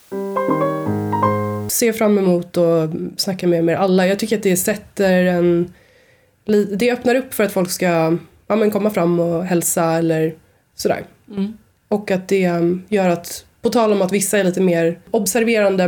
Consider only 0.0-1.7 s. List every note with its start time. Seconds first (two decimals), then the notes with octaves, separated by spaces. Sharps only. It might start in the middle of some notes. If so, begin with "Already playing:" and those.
0.12 G3
0.36 C5 C6
0.48 D#3 C6
0.61 C#5 C#6
0.86 G#2
1.12 A#5
1.22 G#2 C5 C6